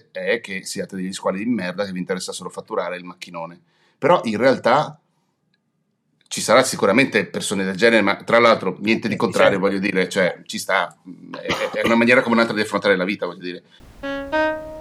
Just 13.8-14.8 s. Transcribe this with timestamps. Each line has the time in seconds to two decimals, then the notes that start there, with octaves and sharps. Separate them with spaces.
14.03 C#4
14.33 D#4